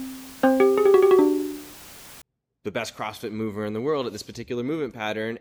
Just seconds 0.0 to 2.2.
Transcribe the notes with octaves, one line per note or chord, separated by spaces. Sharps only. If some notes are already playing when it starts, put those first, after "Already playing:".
Already playing: C4
C4 C5
G4
G#4
G4
F#4
G4
F#4
D4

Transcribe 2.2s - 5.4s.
the best CrossFit mover in the world at this particular movement pattern.